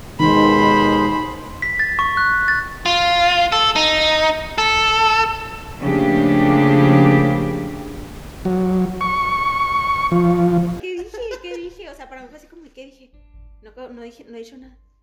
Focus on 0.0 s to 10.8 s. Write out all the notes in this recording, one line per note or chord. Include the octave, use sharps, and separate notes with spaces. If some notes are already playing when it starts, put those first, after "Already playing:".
D#2 B2 D#3 G#3 C5 B5
B6
A6
C#6
F#6
A6
F4
A4
D#4
A4
C#3 F3 A3 A#3 D4 G4
F#3
C#6
F3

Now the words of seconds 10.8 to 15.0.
¿Qué dije? ¿Qué dije? O sea, para mí fue así como, ¿qué dije? No, no, dije, no he dicho nada.